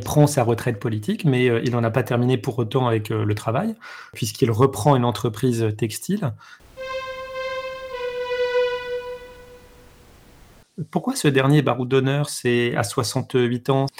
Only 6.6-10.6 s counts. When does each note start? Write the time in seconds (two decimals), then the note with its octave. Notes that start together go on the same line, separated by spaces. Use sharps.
6.75 C5
7.32 C5
7.90 B4
8.19 B4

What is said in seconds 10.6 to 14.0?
Pourquoi ce dernier baroud d'honneur, c'est à 68 ans?